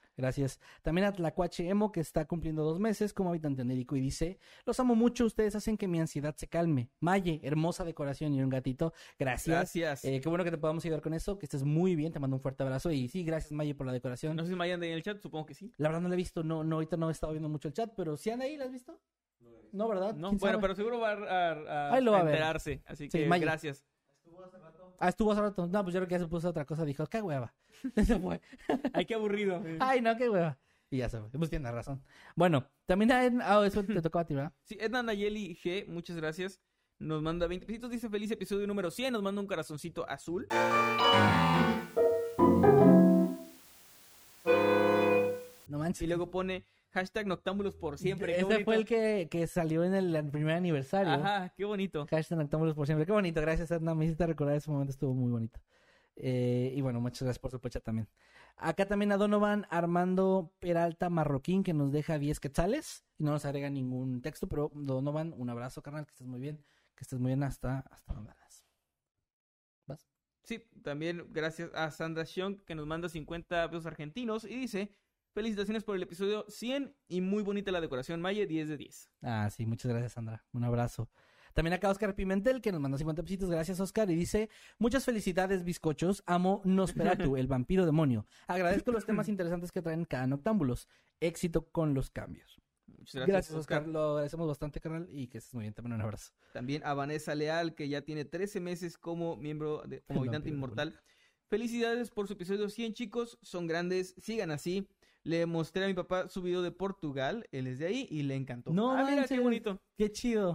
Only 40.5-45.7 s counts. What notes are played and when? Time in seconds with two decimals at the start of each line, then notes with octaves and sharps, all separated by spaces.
40.51 A#2 C5 D5 A5
40.71 A4 D5 D6
41.00 B3 C#4 D#4 A#4 C#5 B5
41.13 G#2 C4 D#4 E4 F#4
41.27 E2 A5
41.53 F3 A3 A#3 F#4
41.97 A#4 E5
42.38 F#1 F3 B5
42.63 C#3 G4 G#4 G5
42.80 F#3 C4 E4
44.46 G#2 F3 B4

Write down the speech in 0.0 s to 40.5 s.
Gracias. También a Tlacuache Emo, que está cumpliendo dos meses como habitante médico y dice, los amo mucho, ustedes hacen que mi ansiedad se calme. Maye, hermosa decoración y un gatito. Gracias. Gracias. Eh, qué bueno que te podamos ayudar con eso, que estés muy bien, te mando un fuerte abrazo y sí, gracias Maye por la decoración. No sé si me hayan de ahí en el chat, supongo que sí. La verdad no la he visto, no, no, ahorita no he estado viendo mucho el chat, pero si anda ahí, ¿la has visto? No, ¿verdad? No, ¿Quién bueno, sabe? pero seguro va a, a- a- Ahí lo va a a ver. enterarse. Así Sí, Maya. gracias. Ah, estuvo hace rato. No, pues yo creo que ya se puso otra cosa, dijo, qué hueva. se fue. Ay, qué aburrido. Ay, no, qué hueva. Y ya se fue. Pues tiene razón. Bueno, también a Ed- Ah, eso te tocó a ti, ¿verdad? Sí, Edna Nayeli G, muchas gracias. Nos manda 20 pesitos, dice feliz episodio número 100, nos manda un corazoncito azul.